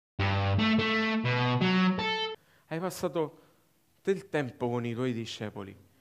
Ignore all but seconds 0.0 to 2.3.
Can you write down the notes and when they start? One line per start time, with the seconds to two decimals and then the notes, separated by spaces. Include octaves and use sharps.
0.19 G2
0.59 A3
0.79 A3
1.25 B2
1.61 F#3
1.99 A4